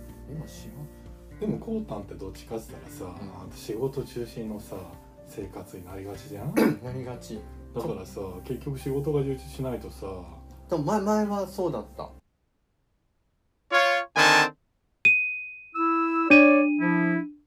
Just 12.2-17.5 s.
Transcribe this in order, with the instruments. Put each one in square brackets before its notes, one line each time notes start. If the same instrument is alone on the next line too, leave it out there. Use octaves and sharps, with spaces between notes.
[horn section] F4 C#5
D3 D#3 C4 G#5 A5
[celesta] D#7
[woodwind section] E4 E6
[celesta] D4 D#7 [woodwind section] C#5 D5
[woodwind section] F3 E4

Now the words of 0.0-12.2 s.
今幸でもこうたんってどっちかって言ったらさ、うん。仕事中心のさ生活になりがちじゃん？せ なりがちだからさ結局仕事が充実しないとさ、でも前前はそうだった。